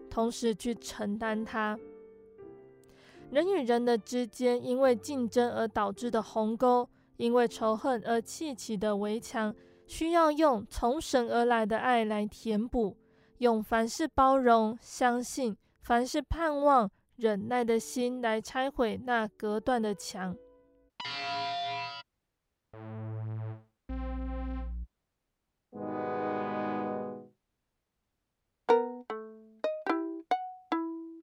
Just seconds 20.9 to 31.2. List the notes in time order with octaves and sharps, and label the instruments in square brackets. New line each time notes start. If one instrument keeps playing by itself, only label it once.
[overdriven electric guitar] F5 B5
[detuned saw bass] A2
[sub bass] A#1 [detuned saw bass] C4
[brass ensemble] G#2 B2 D#3 G3 G#3 B3
[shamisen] B3 A#4
A3
D#5
E4 G4
F#5
E4